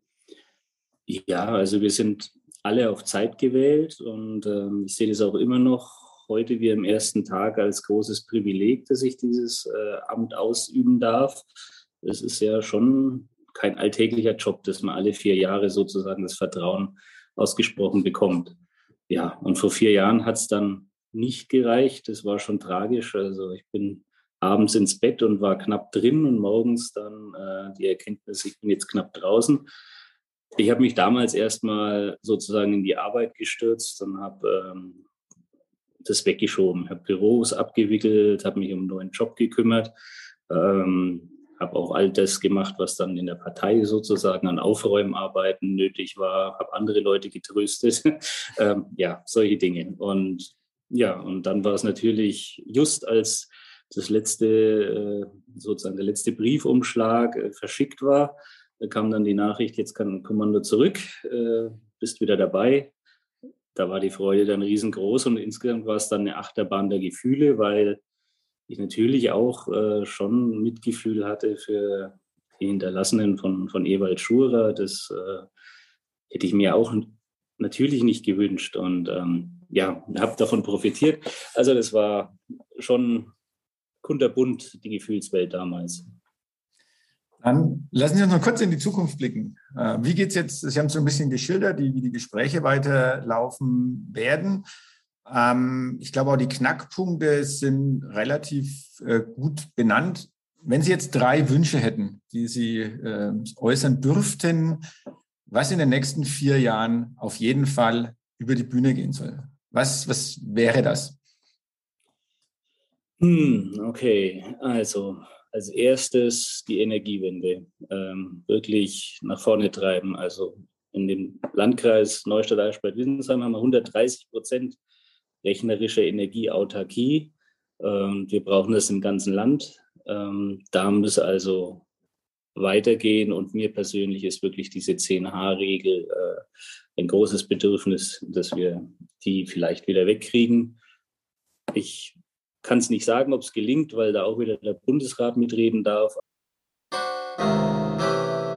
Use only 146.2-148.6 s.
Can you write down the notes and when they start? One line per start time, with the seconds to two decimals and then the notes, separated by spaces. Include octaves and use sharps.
146.92 D4 F#4 C5 B5 C#6
147.39 C#2 G#2 C3 D#3 A3
147.99 C3 E3 A3 C#4 G4 B4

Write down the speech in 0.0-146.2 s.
Ja, also wir sind alle auf Zeit gewählt und ähm, ich sehe das auch immer noch heute wie am ersten Tag als großes Privileg, dass ich dieses äh, Amt ausüben darf. Es ist ja schon kein alltäglicher Job, dass man alle vier Jahre sozusagen das Vertrauen ausgesprochen bekommt. Ja, und vor vier Jahren hat es dann nicht gereicht. Das war schon tragisch. Also ich bin abends ins Bett und war knapp drin und morgens dann äh, die Erkenntnis, ich bin jetzt knapp draußen. Ich habe mich damals erstmal sozusagen in die Arbeit gestürzt und habe ähm, das weggeschoben. habe Büros abgewickelt, habe mich um einen neuen Job gekümmert, ähm, habe auch all das gemacht, was dann in der Partei sozusagen an Aufräumarbeiten nötig war, habe andere Leute getröstet, ähm, ja, solche Dinge. Und ja, und dann war es natürlich just als das letzte, äh, sozusagen der letzte Briefumschlag äh, verschickt war, da kam dann die Nachricht, jetzt kann Kommando zurück, äh, bist wieder dabei. Da war die Freude dann riesengroß und insgesamt war es dann eine Achterbahn der Gefühle, weil ich natürlich auch äh, schon Mitgefühl hatte für die Hinterlassenen von, von Ewald Schurer. Das äh, hätte ich mir auch natürlich nicht gewünscht und ähm, ja, habe davon profitiert. Also das war schon kunterbunt, die Gefühlswelt damals. Dann lassen Sie uns noch kurz in die Zukunft blicken. Äh, wie geht es jetzt? Sie haben es so ein bisschen geschildert, wie die Gespräche weiterlaufen werden. Ähm, ich glaube, auch die Knackpunkte sind relativ äh, gut benannt. Wenn Sie jetzt drei Wünsche hätten, die Sie äh, äußern dürften, was in den nächsten vier Jahren auf jeden Fall über die Bühne gehen soll, was, was wäre das? Hm, okay, also als erstes die Energiewende ähm, wirklich nach vorne treiben. Also in dem Landkreis Neustadt-Eichstätt-Wissensheim haben wir 130 Prozent rechnerische Energieautarkie. Ähm, wir brauchen das im ganzen Land. Ähm, da muss also weitergehen und mir persönlich ist wirklich diese 10H-Regel äh, ein großes Bedürfnis, dass wir die vielleicht wieder wegkriegen. Ich kann es nicht sagen, ob es gelingt, weil da auch wieder der Bundesrat mitreden darf,